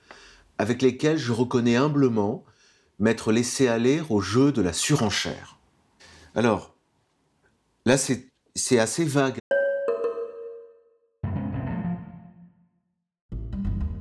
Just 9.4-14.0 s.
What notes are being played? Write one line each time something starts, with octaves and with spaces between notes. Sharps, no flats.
C#5
A#4
A#4
F#2 A2
C3 G#3 B3 C#4
E1 A1 G2 C4
A2 F3 F#3 G#3
F3
A1
G3 G#3
F#1 E3
D#2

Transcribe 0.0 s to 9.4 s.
avec lesquels je reconnais humblement m'être laissé aller au jeu de la surenchère. Alors, Là, c'est assez vague.